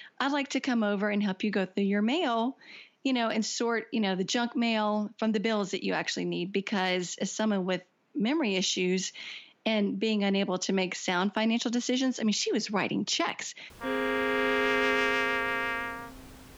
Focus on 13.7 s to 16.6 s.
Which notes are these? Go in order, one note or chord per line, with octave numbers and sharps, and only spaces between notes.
A#3 C4 G#4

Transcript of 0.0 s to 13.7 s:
I'd like to come over and help you go through your mail you know, and sort, you know, the junk mail from the bills that you actually need because as someone with memory issues and being unable to make sound financial decisions, I mean, she was writing checks